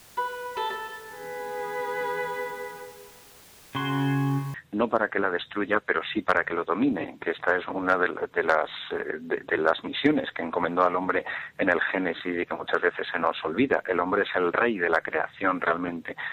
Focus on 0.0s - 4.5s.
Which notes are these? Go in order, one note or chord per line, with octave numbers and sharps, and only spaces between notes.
B4
A4
A4
G#4 B4
C#3 F#4 C6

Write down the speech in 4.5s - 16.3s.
no para que la destruya, pero sí para que lo domine, que esta es una de, las, de, las misiones que encomendó al hombre en el Génesis y que muchas veces se nos olvida. El hombre es el rey de la creación realmente.